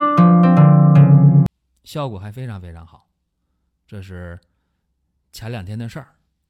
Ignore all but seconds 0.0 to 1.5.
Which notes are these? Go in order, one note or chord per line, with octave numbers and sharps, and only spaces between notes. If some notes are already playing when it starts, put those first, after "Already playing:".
Already playing: D4
F3
C4
D3
C#3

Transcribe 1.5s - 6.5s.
效果还非常非常好。这是前两天的事儿。